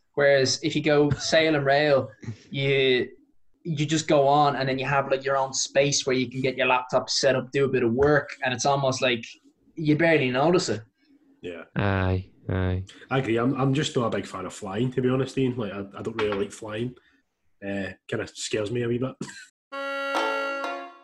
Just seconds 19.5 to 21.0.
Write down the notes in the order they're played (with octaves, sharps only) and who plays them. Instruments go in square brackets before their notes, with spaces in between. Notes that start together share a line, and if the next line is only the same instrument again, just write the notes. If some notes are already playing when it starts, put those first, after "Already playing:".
[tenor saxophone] C#4
[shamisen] E4 G4 A4
F4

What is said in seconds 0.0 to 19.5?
Whereas if you go sail and rail, you you just go on and then you have like your own space where you can get your laptop set up, do a bit of work, and it's almost like you barely notice it. Yeah, Aye, aye. I agree. I'm, I'm just not a big fan of flying, to be honest, Ian. Like, I, I don't really like flying. Uh, kind of scares me a wee bit.